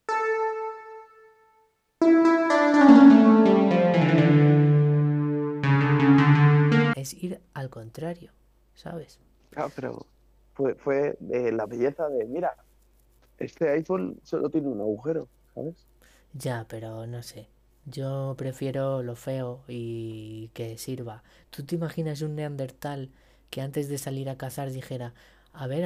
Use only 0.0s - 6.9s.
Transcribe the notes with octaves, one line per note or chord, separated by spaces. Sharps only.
A4
E4
E4
D4
D4
C#4
A#3
C#4
A3
G3
F3
E3
D3
E3
D3
C#3
D3
C#3
D3
D3
A#3